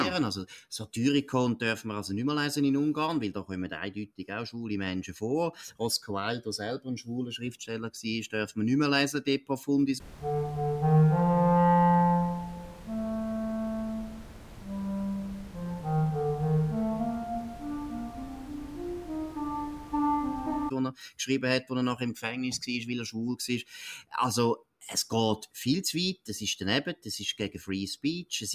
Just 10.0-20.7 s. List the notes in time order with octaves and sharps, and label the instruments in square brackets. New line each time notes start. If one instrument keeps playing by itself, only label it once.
[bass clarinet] D3
D3
D#3
F3
A3
G3
F3
D#3
D3
D#3
A3
A#3
A#3
D4
A#3
C4
D4
F4
D#4
D4
D4
C4
D#4
D4